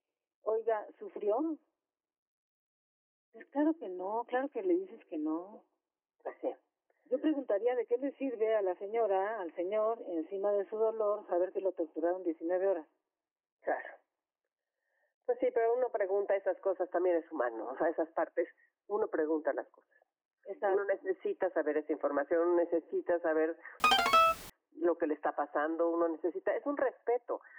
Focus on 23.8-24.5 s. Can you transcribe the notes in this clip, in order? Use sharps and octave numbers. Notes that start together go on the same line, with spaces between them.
D#6
G5
F5
C#6
E5